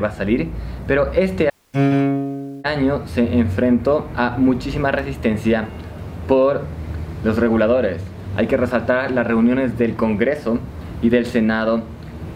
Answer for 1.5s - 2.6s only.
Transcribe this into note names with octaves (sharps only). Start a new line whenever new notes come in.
C#3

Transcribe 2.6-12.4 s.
año se enfrentó a muchísima resistencia por los reguladores. Hay que resaltar las reuniones del Congreso y del Senado